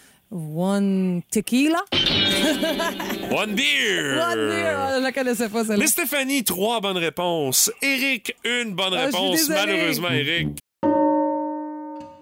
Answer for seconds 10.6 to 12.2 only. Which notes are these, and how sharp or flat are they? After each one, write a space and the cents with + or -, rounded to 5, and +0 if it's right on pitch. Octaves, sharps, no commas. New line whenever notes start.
D#4 -45 C#5 +0